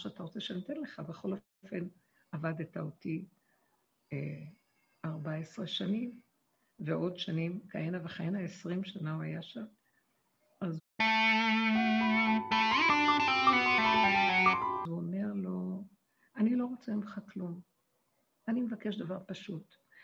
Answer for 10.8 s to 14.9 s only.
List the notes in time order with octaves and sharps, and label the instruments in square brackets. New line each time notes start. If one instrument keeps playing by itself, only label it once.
[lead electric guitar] A3
[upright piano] F#5
B5
A5
[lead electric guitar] A3 [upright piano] B5
[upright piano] C6
[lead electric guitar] E4
[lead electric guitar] D4 [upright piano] D6
[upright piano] D6
[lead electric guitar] D4
[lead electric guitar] C4 [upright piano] E6
[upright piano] D6
[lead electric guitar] B3
[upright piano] C6
[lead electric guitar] A3
[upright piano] B5
A5
[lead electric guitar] G3 [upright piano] G5
[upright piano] A5
[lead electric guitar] F#3
[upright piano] D6
C6
B5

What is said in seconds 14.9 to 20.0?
הוא אומר לו, אני לא רוצה ממך כלום. אני מבקש דבר פשוט.